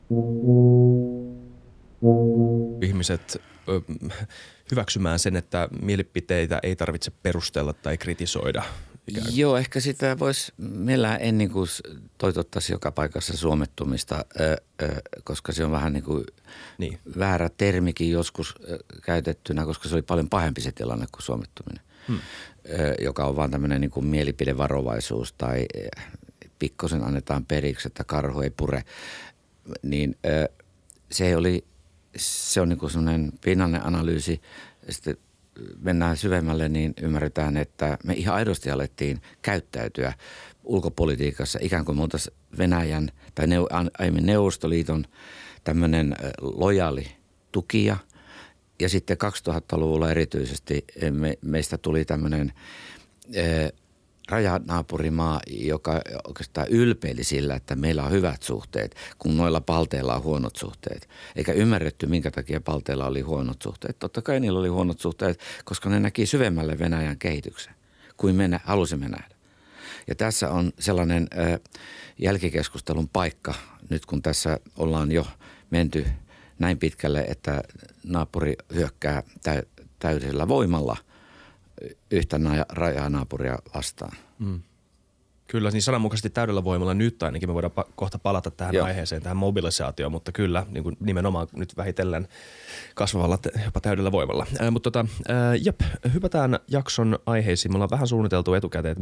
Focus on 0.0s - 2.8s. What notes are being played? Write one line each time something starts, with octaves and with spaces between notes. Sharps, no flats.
A#2
B2
A#2
A#2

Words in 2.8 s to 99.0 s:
ihmiset hyväksymään sen, että mielipiteitä ei tarvitse perustella tai kritisoida? Joo, ehkä sitä voisi ennen kuin toitottaisi joka paikassa suomettumista, koska se on vähän niin kuin niin. väärä termikin joskus käytettynä, koska se oli paljon pahempi se tilanne kuin suomettuminen, hmm. joka on vaan tämmöinen niin kuin mielipidevarovaisuus tai pikkosen annetaan periksi, että karhu ei pure. Niin se oli, se on niin kuin semmoinen pinnainen analyysi. Sitten mennään syvemmälle, niin ymmärretään, että me ihan aidosti alettiin käyttäytyä ulkopolitiikassa ikään kuin me Venäjän tai aiemmin Neuvostoliiton tämmöinen lojaali tukija. Ja sitten 2000-luvulla erityisesti me, meistä tuli tämmöinen rajanaapurimaa, joka oikeastaan ylpeili sillä, että meillä on hyvät suhteet, kun noilla palteilla on huonot suhteet. Eikä ymmärretty, minkä takia palteilla oli huonot suhteet. Totta kai niillä oli huonot suhteet, koska ne näki syvemmälle Venäjän kehityksen kuin me halusimme nähdä. Ja tässä on sellainen ö, jälkikeskustelun paikka, nyt kun tässä ollaan jo menty näin pitkälle, että naapuri hyökkää täydellä voimalla– yhtä rajanaapuria vastaan. Mm. Kyllä, niin sananmukaisesti täydellä voimalla nyt ainakin me voidaan pa- kohta palata tähän Joo. aiheeseen, tähän mobilisaatioon, mutta kyllä niin kuin nimenomaan nyt vähitellen kasvavalla jopa täydellä voimalla. Ää, mutta tota, ää, jep, hypätään jakson aiheisiin. Me ollaan vähän suunniteltu etukäteen, että